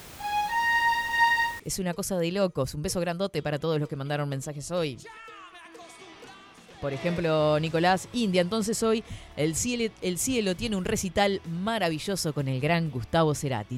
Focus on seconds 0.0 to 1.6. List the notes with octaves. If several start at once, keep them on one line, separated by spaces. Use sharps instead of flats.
G#5
A#5
A#5